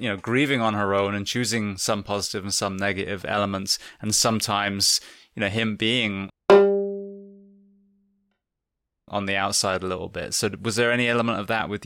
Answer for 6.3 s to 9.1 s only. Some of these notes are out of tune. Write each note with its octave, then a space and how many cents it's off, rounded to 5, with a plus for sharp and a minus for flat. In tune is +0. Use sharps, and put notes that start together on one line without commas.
G3 +25